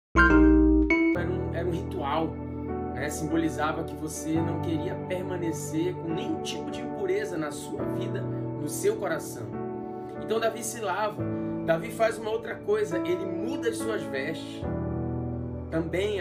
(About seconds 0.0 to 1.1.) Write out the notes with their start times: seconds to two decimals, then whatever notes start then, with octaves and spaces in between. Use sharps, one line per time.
0.15 B1 E4 C6 F6 G6
0.30 A#1 D#4 G4
0.90 E4 C#7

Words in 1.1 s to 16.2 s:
era um, era um ritual, né? simbolizava que você não queria permanecer com nenhum tipo de impureza na sua vida, no seu coração. Então Davi se lava. Davi faz uma outra coisa, ele muda as suas vestes. Também